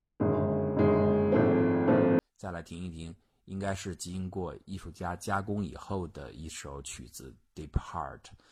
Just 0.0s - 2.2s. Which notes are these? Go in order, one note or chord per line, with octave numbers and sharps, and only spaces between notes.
G1 F#2 D#3 G#3
G1 F#2 D#3 G#3
G#1 G#2 F3 A3 C4
G#1 G#2 F3 A3 C4